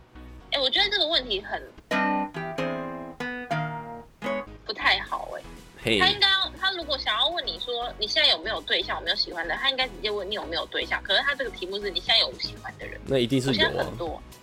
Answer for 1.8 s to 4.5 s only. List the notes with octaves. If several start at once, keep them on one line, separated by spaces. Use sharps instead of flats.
G3 C4 D4 B4 D#5
E2 G4
E2 C4 G#4 C5 D5
B3
A#2 D#3 A#3 F5
G#3 B3 C#5